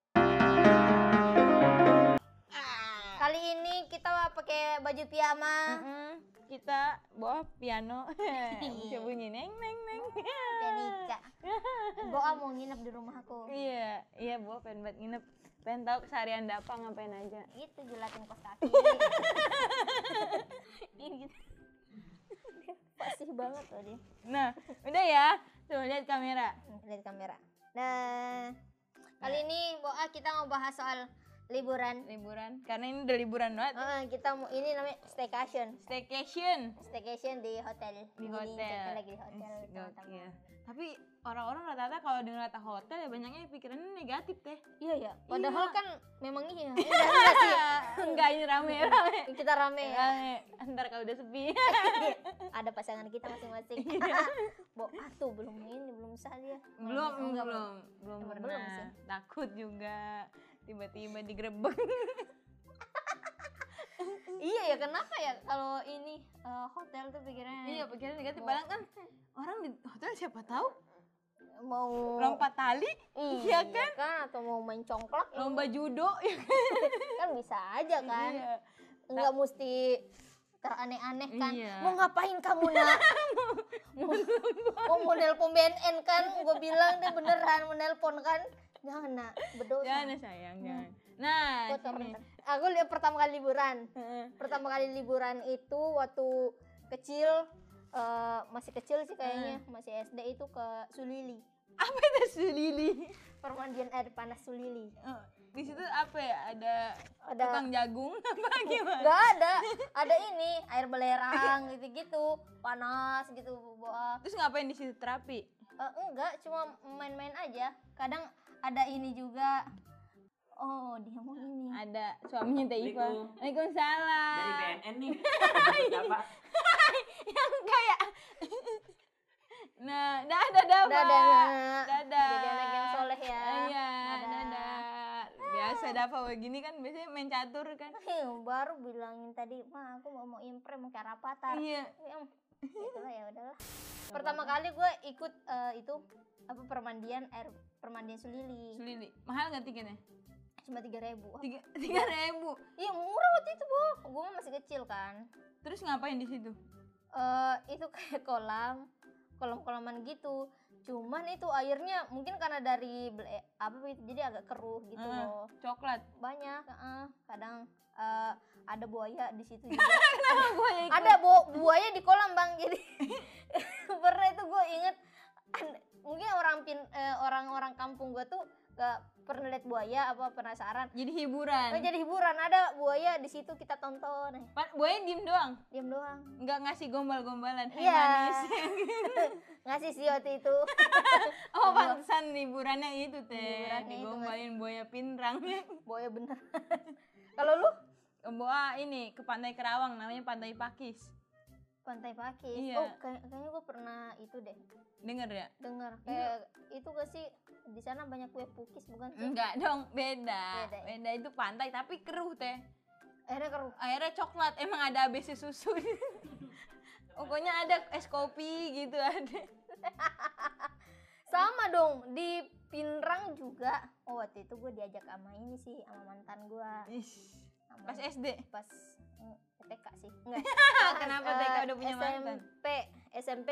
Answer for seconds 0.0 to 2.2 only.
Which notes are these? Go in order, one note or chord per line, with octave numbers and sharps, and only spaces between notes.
C2 F4
C2
F4
G#3 D#4
G#3
G#3
C4 F4
D#4
C#3 C#4
F4
C4 D#4